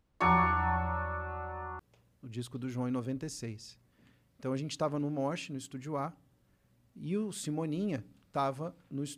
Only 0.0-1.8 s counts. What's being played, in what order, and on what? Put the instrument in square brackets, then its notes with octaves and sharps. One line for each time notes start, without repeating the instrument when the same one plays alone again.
[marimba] E2 F3 D6 [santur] F#3 D4 C#6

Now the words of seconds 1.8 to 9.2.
O disco do João em 96. Então a gente estava no Mosh, no Estúdio A, e o Simoninha estava no